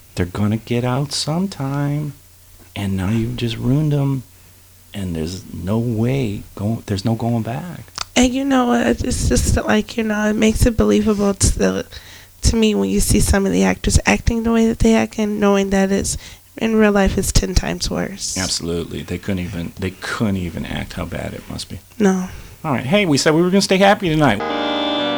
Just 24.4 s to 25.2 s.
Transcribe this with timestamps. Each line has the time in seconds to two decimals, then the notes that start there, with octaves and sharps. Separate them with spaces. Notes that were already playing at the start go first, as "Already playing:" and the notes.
Already playing: D#2 D#3 G#3
24.49 D4
24.98 B2 G3 A#3